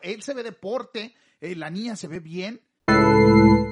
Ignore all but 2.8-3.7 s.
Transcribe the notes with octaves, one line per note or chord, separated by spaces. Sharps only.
C#2 A2 A4 B4 C7